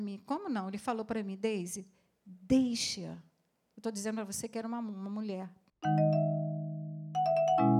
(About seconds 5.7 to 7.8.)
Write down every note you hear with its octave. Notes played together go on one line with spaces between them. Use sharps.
D#3 G#3 D#4 F#5
D#5
E5
F#5
E5
E5
F#5
B2 G#3 C#4 E4 G#5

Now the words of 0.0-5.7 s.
mim. Como não? Ele falou para mim, Daisy, deixa. Eu estou dizendo para você que era uma, uma mulher,